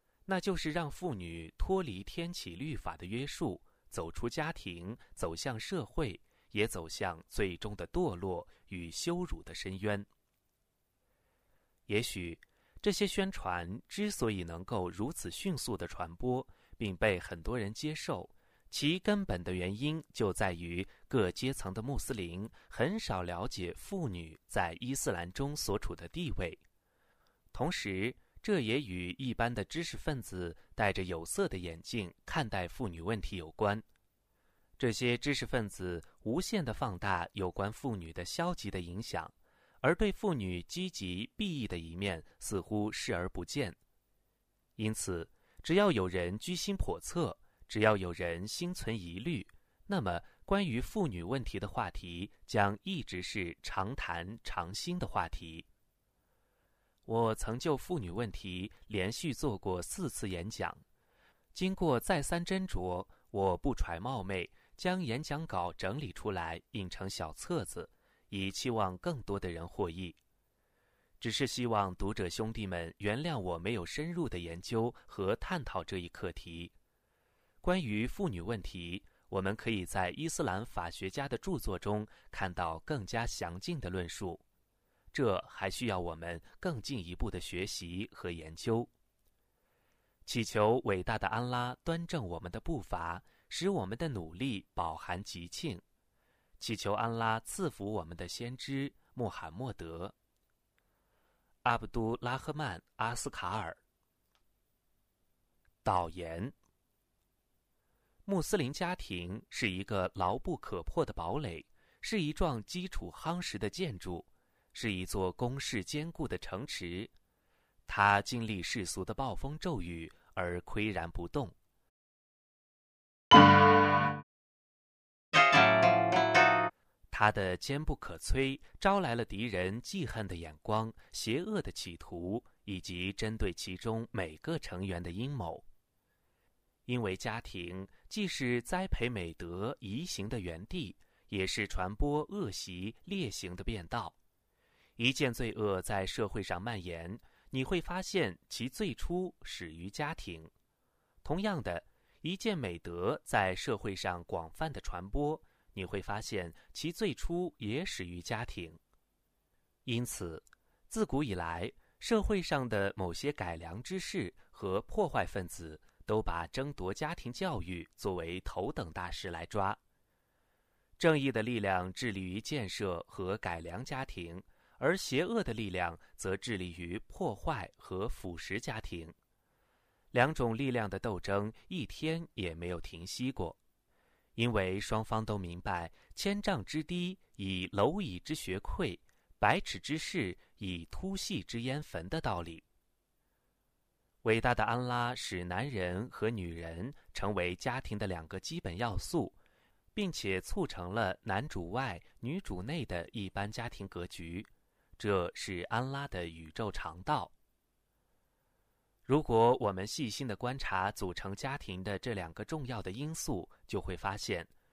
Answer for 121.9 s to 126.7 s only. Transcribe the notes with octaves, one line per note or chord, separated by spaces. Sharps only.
G2 D3 A3 F5 B5 F#7
F4 G#4 C5 C#5 D#5 E5
A2 F#3 C#4 E4 D5 A5
F3
F#3 E4
F3 D#4 F#4 A4